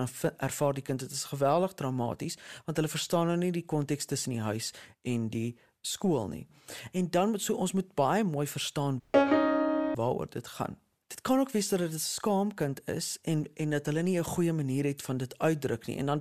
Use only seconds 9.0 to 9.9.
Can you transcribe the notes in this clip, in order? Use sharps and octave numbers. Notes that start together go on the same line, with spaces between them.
C#4
D#4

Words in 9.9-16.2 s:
waaroor dit gaan. Dit kan ook wees dat dit 'n skaamkind is en en dat hulle nie 'n goeie manier het van dit uitdruk nie. En dan